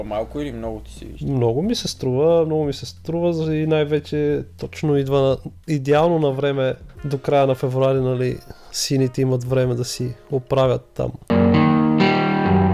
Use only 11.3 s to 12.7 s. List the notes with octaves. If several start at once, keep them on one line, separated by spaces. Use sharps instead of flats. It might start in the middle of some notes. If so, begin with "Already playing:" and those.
Already playing: F#2 A#3 D5
D#3
G3
F#2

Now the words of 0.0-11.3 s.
Малко или много ти се вижда? Много ми се струва, много ми се струва и най-вече точно идва на, идеално на време до края на февруари, нали, сините имат време да си оправят там